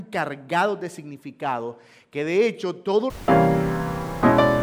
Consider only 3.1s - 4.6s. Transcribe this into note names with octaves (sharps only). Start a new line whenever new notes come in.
C3 E3 G3 A#3 C#4 F5
B2 G#3 C#4 E4 D#5
D5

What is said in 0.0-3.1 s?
cargados de significado que de hecho todo